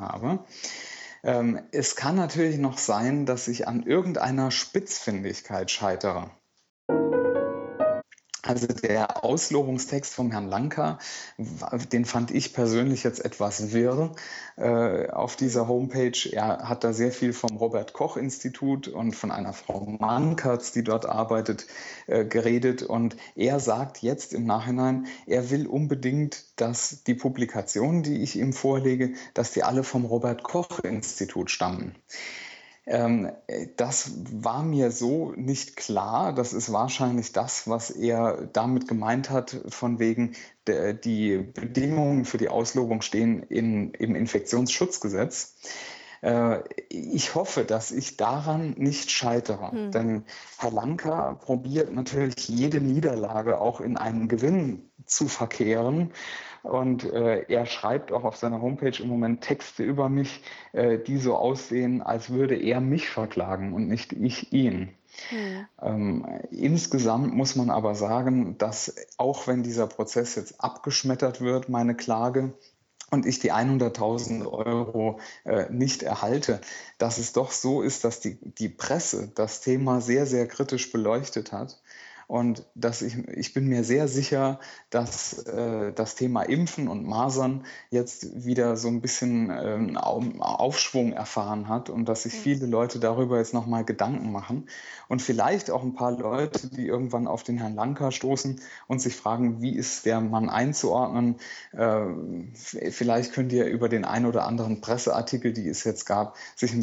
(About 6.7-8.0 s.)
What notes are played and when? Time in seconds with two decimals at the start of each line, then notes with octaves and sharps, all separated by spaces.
6.89 D#3 A#3 C#4 E4 A#4
7.12 B4
7.24 B4
7.35 C#5
7.80 D#5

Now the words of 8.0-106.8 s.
Also der Auslobungstext vom Herrn Lanka, den fand ich persönlich jetzt etwas wirr äh, auf dieser Homepage. Er hat da sehr viel vom Robert Koch Institut und von einer Frau Mankertz, die dort arbeitet, äh, geredet. Und er sagt jetzt im Nachhinein, er will unbedingt, dass die Publikationen, die ich ihm vorlege, dass die alle vom Robert Koch Institut stammen. Ähm, das war mir so nicht klar. Das ist wahrscheinlich das, was er damit gemeint hat, von wegen der, die Bedingungen für die Auslobung stehen in, im Infektionsschutzgesetz. Äh, ich hoffe, dass ich daran nicht scheitere. Hm. Denn Herr Lanka probiert natürlich jede Niederlage auch in einen Gewinn zu verkehren. Und äh, er schreibt auch auf seiner Homepage im Moment Texte über mich, äh, die so aussehen, als würde er mich verklagen und nicht ich ihn. Hm. Ähm, insgesamt muss man aber sagen, dass auch wenn dieser Prozess jetzt abgeschmettert wird, meine Klage, und ich die 100.000 Euro äh, nicht erhalte, dass es doch so ist, dass die, die Presse das Thema sehr, sehr kritisch beleuchtet hat Und dass ich, ich bin mir sehr sicher, dass äh, das Thema Impfen und Masern jetzt wieder so ein bisschen ähm, Aufschwung erfahren hat und dass sich viele Leute darüber jetzt nochmal Gedanken machen. Und vielleicht auch ein paar Leute, die irgendwann auf den Herrn Lanka stoßen und sich fragen, wie ist der Mann einzuordnen? Äh, vielleicht könnt ihr über den ein oder anderen Presseartikel, die es jetzt gab, sich ein